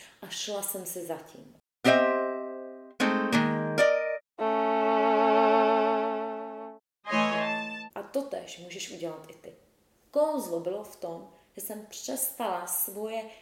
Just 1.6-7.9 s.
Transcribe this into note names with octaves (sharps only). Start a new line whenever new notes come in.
B3 C4 G4 C5 D#5 E5
G#3 A3 C4 D#4
D#3 G#3 A#3
A#4 D5 D#5
A3 C#4
E3 A3 C#5 D#5 G#5 C6
A5